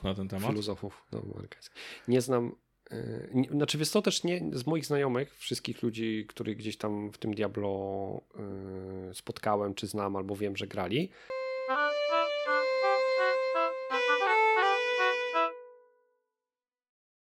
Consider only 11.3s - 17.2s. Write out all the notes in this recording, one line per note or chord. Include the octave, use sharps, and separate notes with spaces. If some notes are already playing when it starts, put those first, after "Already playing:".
Already playing: C5
C4
D4 D5
E4
D4 C5
G4
F#4
E4
C4 B4
D4
G4
F#4 A4
F#4
G4 B4
F#4
E4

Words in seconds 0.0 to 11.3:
na ten temat. Filozofów no, amerykańskich. Nie znam znaczy, wiesz to też nie z moich znajomych, wszystkich ludzi, których gdzieś tam w tym Diablo yy, spotkałem, czy znam, albo wiem, że grali,